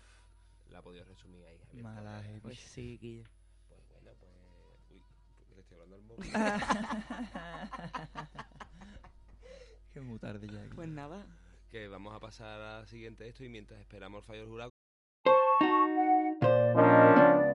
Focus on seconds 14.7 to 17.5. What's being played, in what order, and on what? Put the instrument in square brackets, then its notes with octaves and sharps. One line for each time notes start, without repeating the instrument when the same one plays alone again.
[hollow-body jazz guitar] C5 [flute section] A5 C#6
[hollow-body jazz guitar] D#4 F#4
[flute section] F#5
[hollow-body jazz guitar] A#2 C5 [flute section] D5
[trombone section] F3 C#4 D4 [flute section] A#4 D#5
[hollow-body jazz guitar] C#2 B3 [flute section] D5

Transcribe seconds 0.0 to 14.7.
La ha podido resumir ahí, Javier Malaje, Cabrera. Pues sí, Guille. Pues bueno, pues... Le estoy hablando al móvil. Que muy tarde ya. Pues nada. que vamos a pasar a la siguiente esto y mientras esperamos el fallo del jurado